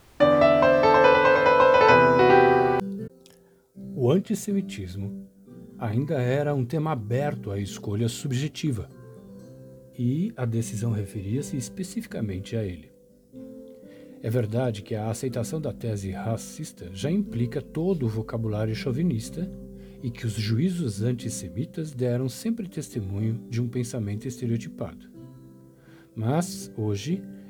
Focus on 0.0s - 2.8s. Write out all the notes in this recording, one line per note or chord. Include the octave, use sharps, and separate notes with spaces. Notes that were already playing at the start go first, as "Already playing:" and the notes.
E2 D3 D5
E5
C5
A4
C5
B4
B4
C5
C5
B4
C5
B4
A4
E2 C3 E3 B4
F#4
G4